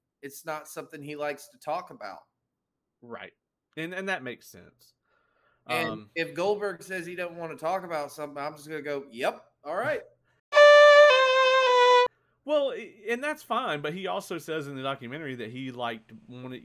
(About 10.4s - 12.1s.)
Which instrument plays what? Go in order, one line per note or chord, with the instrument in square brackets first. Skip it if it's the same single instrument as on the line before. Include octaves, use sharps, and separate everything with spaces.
[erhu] D5
C5
B4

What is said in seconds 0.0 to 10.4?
it's not something he likes to talk about. Right, and and that makes sense. And um, if Goldberg says he doesn't want to talk about something, I'm just going to go, "Yep, all right."